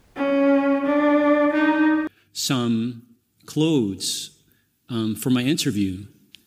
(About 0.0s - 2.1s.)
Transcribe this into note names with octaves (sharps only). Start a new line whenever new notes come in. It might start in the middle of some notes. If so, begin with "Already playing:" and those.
C#4
D4
D#4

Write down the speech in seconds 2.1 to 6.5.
some clothes um, for my interview.